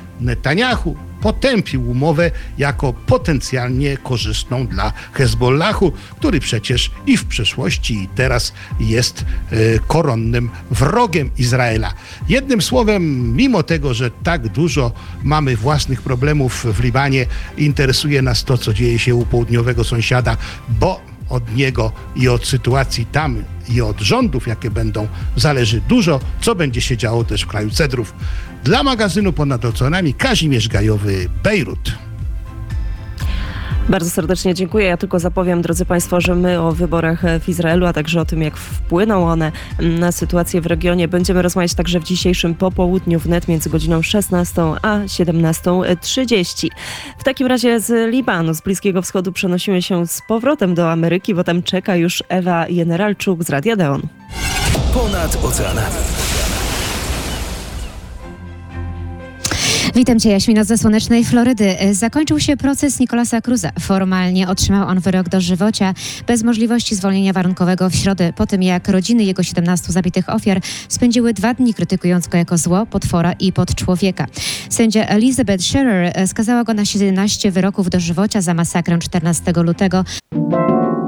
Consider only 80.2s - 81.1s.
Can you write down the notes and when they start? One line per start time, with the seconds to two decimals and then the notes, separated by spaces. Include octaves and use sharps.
80.32 D#3 E3 A#3 D4
80.51 F3 F4 C5 E5
80.68 A3 A#3 C#4 F#4
80.83 C4 G4